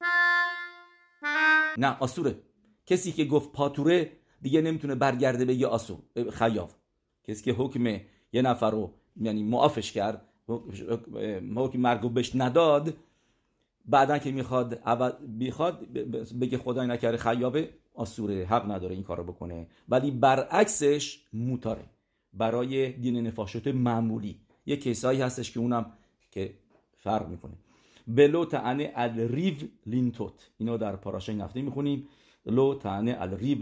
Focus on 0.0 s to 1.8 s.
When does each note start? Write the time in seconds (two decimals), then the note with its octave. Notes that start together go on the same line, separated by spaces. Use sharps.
0.03 F4
1.24 D4
1.35 D#4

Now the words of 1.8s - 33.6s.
نه آسوره. کسی که گفت پاتوره دیگه نمی‌تونه برگرده بگه آسو خیاب. کسی که حکم یه نفر رو یعنی معافش کرد حکم مرگو بهش نداد بعدا که می‌خواد بیخواد بگه خدای نکرده خیابه آسوره حق نداره این کارو بکنه. ولی برعکسش موتاره. برای دین نفاشت معمولی. یه کیسایی هستش که اونم که فرق می‌کنه. بلو تعنه الریو لینتوت. اینو در پاراشای نفتی می‌خونیم. لو تعنه الریو